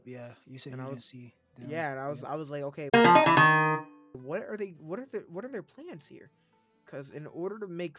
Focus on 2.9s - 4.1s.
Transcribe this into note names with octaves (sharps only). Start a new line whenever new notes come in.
A#3
F3
D#4
E3
D#3